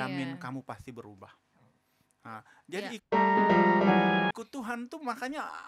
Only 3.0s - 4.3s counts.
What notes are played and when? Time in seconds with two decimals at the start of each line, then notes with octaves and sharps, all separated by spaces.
3.12 G3 A3 A#5
3.37 G#3
3.49 F3 G3
3.81 G3
3.86 E3 F#3 G#5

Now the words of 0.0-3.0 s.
jamin kamu pasti berubah. Nah, jadi Iya.